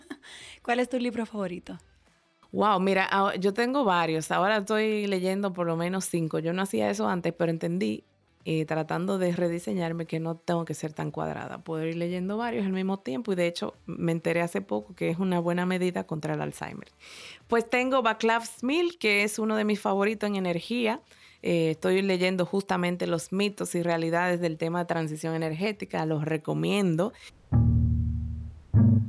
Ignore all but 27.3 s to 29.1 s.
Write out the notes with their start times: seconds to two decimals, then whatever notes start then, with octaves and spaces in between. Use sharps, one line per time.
27.52 G#1 D#2 A#2
28.74 G#2 B2 G#3 A#3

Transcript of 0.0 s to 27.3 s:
¿Cuál es tu libro favorito? Wow, mira, yo tengo varios. Ahora estoy leyendo por lo menos cinco. Yo no hacía eso antes, pero entendí eh, tratando de rediseñarme que no tengo que ser tan cuadrada. Puedo ir leyendo varios al mismo tiempo y de hecho me enteré hace poco que es una buena medida contra el Alzheimer. Pues tengo Baclav Smil, que es uno de mis favoritos en energía. Eh, estoy leyendo justamente los mitos y realidades del tema de transición energética, los recomiendo.